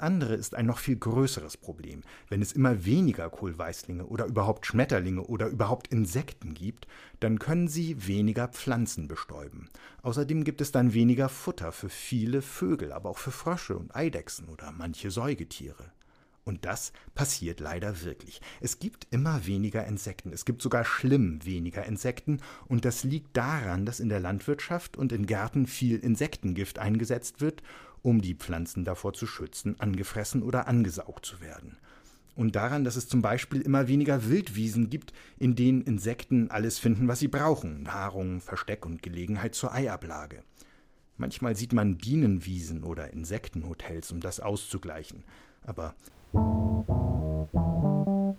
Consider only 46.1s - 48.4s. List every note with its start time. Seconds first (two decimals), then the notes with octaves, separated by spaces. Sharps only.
46.34 D#1 F2 G#2 A3
46.88 C#2 F#2 B2
47.18 D#2
47.54 E1 F2 E3
47.82 D3 G3
48.07 G3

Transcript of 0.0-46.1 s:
andere ist ein noch viel größeres Problem. Wenn es immer weniger Kohlweißlinge oder überhaupt Schmetterlinge oder überhaupt Insekten gibt, dann können sie weniger Pflanzen bestäuben. Außerdem gibt es dann weniger Futter für viele Vögel, aber auch für Frösche und Eidechsen oder manche Säugetiere. Und das passiert leider wirklich. Es gibt immer weniger Insekten. Es gibt sogar schlimm weniger Insekten. Und das liegt daran, dass in der Landwirtschaft und in Gärten viel Insektengift eingesetzt wird, um die Pflanzen davor zu schützen, angefressen oder angesaugt zu werden. Und daran, dass es zum Beispiel immer weniger Wildwiesen gibt, in denen Insekten alles finden, was sie brauchen. Nahrung, Versteck und Gelegenheit zur Eiablage. Manchmal sieht man Bienenwiesen oder Insektenhotels, um das auszugleichen aber